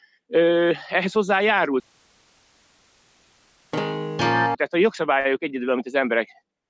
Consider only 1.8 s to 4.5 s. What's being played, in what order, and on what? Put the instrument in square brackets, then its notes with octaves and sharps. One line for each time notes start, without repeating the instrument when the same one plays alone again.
[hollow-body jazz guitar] D#3 G#3
[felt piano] A#2 [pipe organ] F3 G6 A6 [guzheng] A#3 C#4